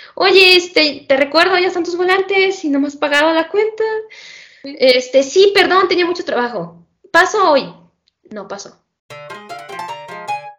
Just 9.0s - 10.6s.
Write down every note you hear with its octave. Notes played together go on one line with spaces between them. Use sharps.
D3
F3 G#3 D#5
D3 F5
F#5
F3 G#3 G5
A5
D3 A#5
F3 G#3
D3 G#5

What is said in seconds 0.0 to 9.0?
Oye, este, te recuerdo, ya están tus volantes y no me has pagado la cuenta. Este, sí, perdón, tenía mucho trabajo. Paso hoy. No pasó.